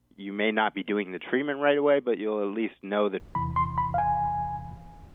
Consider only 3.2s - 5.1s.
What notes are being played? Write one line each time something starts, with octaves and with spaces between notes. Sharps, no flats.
E2 C3 E3 B5
C6
B5
F5
G#5